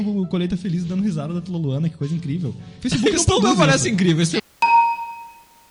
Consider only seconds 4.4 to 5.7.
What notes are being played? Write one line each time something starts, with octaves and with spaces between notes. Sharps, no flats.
A#5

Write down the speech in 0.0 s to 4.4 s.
o Colheita Feliz dando risada da Tula Luana, que coisa incrível. Facebook Isso não produz parece isso. incrível, isso É.